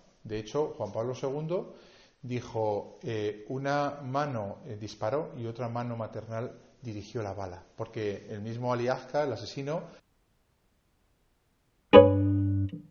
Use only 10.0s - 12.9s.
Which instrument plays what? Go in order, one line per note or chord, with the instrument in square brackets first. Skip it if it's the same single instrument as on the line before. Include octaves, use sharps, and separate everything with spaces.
[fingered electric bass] G2 D4 [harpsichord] G#4 B4 C#5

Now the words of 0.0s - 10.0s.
De hecho, Juan Pablo II dijo, eh, una mano eh, disparó y otra mano maternal dirigió la bala. Porque el mismo Ali Azka, el asesino,